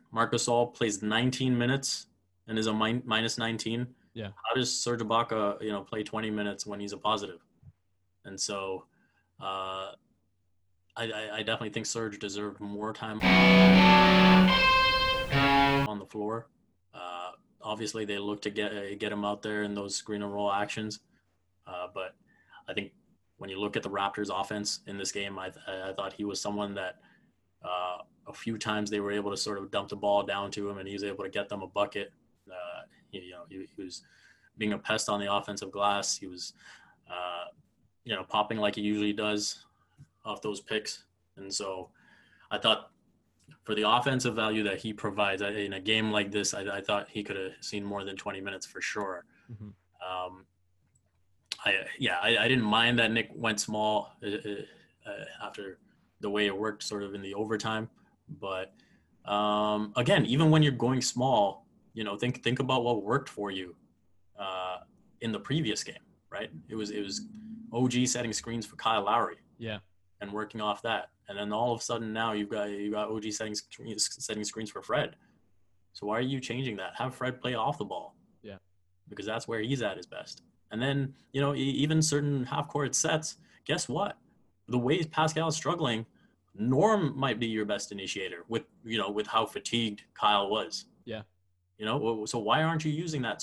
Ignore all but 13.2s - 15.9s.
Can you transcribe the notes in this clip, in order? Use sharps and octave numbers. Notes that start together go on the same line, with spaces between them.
F#2 B3
F#3 D4
C5 C6
C#3